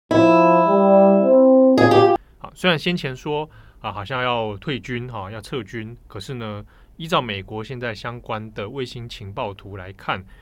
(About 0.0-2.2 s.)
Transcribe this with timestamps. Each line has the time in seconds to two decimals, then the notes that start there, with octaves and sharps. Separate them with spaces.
0.11 F3 E4
0.67 G3
1.21 C4
1.77 F4 G#4
1.91 G4